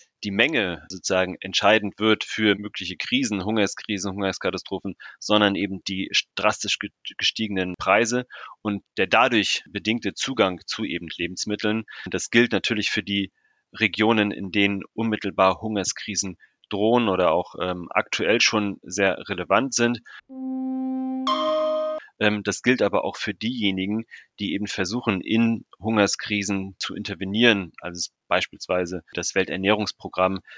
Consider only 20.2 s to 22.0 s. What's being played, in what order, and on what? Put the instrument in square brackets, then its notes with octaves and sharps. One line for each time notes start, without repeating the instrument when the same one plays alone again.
[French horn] C4
[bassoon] D#4 [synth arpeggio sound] C6